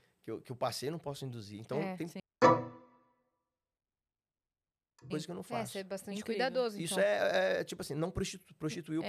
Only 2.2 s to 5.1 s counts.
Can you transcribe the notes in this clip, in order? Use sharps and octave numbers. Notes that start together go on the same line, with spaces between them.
B3 C4 E4 D5 B5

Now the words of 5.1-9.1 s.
coisas que eu não É, faço. ser bastante Incrível. cuidadoso, Isso então. é, é, tipo assim, não prostitu- prostituir o É.